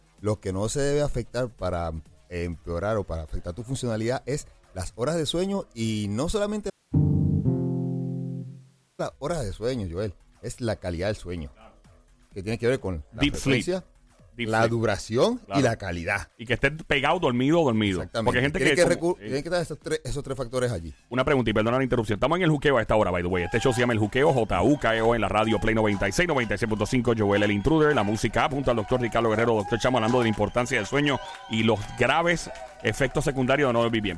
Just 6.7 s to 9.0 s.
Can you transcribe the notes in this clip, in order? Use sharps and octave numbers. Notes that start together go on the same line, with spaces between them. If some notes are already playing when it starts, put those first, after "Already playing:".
G1 F2 D3 D#3
C3 F3